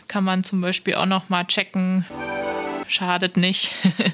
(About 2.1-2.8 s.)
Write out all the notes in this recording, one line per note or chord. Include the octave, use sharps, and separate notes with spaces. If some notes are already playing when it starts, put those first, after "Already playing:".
Already playing: E2 D3 G3 B3
G5
F#5
F#5
E5